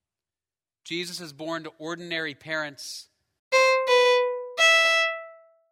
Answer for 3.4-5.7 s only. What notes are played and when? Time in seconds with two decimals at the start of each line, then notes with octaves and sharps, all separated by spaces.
3.52 C5
3.88 B4
4.59 E5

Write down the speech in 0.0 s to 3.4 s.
Jesus is born to ordinary parents